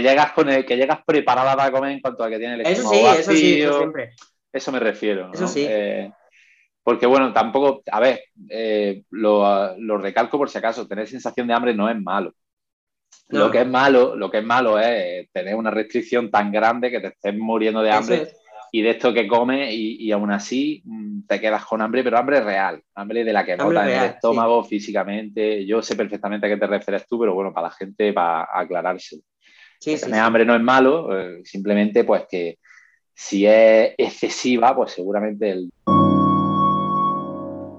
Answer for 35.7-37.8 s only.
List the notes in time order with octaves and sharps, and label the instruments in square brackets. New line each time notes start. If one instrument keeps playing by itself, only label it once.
[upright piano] G1 D#3 C#4 [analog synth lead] C#6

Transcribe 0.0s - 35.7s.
llegas con el, que llegas preparada para comer en cuanto a que tiene el Eso sí, eso sí, eso siempre. Eso me refiero. Eso sí. Eh, porque bueno, tampoco, a ver, eh, lo, lo, recalco por si acaso, tener sensación de hambre no es malo. Lo que es malo, lo que es malo es tener una restricción tan grande que te estés muriendo de hambre y de esto que comes y, aún así mm, te quedas con hambre, pero hambre real, hambre de la que nota en el estómago físicamente. Yo sé perfectamente a qué te refieres tú, pero bueno, para la gente, para aclararse. Sí, tener hambre no es malo, eh, simplemente pues que si es excesiva, pues seguramente el